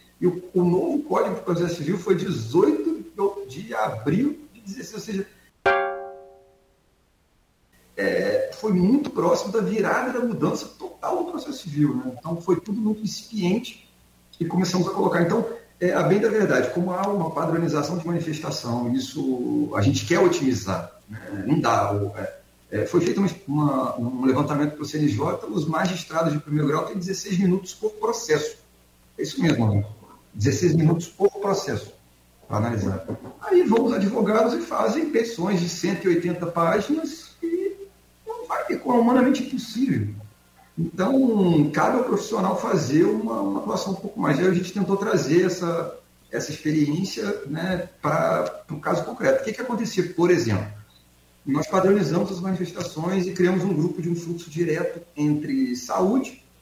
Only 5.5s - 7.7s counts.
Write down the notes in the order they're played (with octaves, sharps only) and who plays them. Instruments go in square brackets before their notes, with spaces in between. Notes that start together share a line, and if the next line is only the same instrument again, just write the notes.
[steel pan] G4 C#5 F5 G5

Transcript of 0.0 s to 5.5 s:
E o, o novo Código de Processo Civil foi 18 de abril de 16, ou seja,